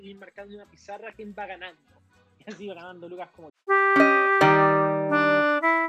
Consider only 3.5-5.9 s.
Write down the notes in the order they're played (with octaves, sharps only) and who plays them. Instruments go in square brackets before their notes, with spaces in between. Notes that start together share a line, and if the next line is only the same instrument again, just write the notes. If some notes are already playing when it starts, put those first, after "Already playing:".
[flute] G4
[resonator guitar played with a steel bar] C#4 D#5
D#3 G3 D5
[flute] D4
E4